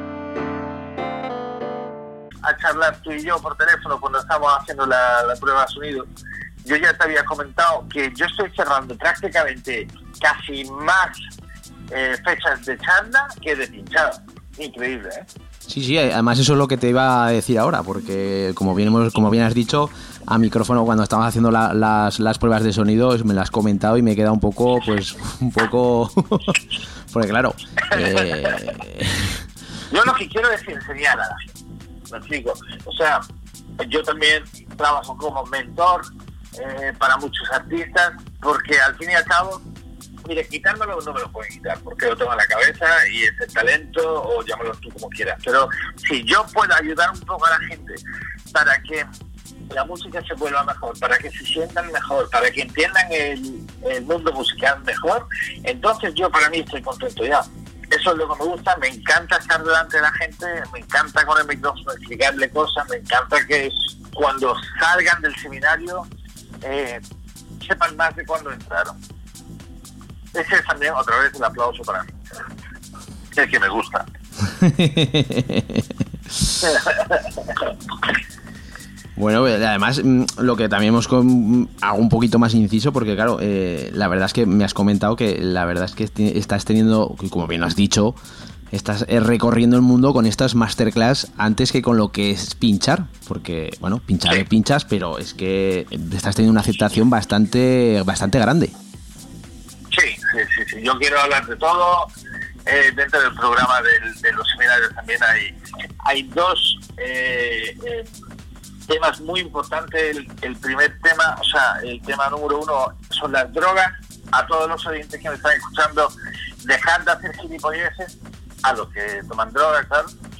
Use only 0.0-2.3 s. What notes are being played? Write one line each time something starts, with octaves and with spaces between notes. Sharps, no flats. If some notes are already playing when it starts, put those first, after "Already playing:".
Already playing: F2 D3 A3 D4
F2 D3 A3
D3 A3 C4 D4 F4
C4
B3
D3 A3 B3 D4 F4